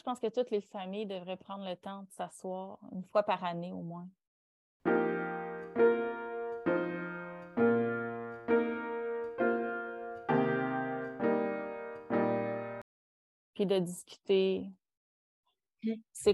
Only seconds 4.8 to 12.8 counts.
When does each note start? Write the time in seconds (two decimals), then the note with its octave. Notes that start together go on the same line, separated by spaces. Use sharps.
4.85 F3 A#3 D#4 G4
5.76 A#3 F4 A#4
6.66 F3 D#4 C5
7.57 A#2 A#3 F4
8.48 A#3 D#4 A#4
9.38 A#3 F4 C5
10.29 C3 D#3 A#3 G4
11.20 G3 A#3 D#4
12.10 A#2 G3 D#4